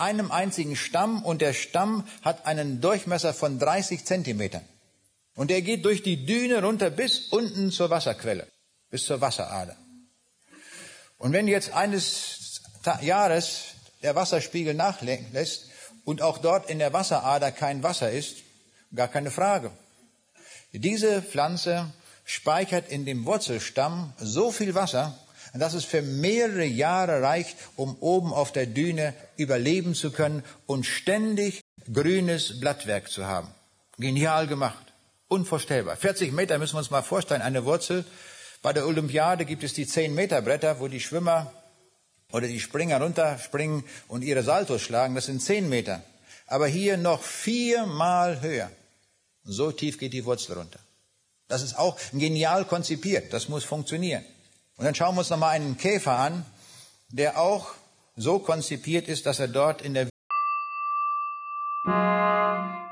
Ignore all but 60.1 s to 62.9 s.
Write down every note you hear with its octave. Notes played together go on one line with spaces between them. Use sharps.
D6
F#3 G#3 F4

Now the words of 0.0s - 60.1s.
einem einzigen Stamm und der Stamm hat einen Durchmesser von 30 Zentimetern. Und er geht durch die Düne runter bis unten zur Wasserquelle, bis zur Wasserader. Und wenn jetzt eines Jahres der Wasserspiegel nachlässt und auch dort in der Wasserader kein Wasser ist, gar keine Frage. Diese Pflanze speichert in dem Wurzelstamm so viel Wasser, dass es für mehrere Jahre reicht, um oben auf der Düne überleben zu können und ständig grünes Blattwerk zu haben. Genial gemacht. Unvorstellbar. 40 Meter müssen wir uns mal vorstellen, eine Wurzel. Bei der Olympiade gibt es die 10 Meter Bretter, wo die Schwimmer oder die Springer runterspringen und ihre Saltos schlagen. Das sind 10 Meter. Aber hier noch viermal höher. So tief geht die Wurzel runter. Das ist auch genial konzipiert. Das muss funktionieren. Und dann schauen wir uns nochmal einen Käfer an, der auch so konzipiert ist, dass er dort in der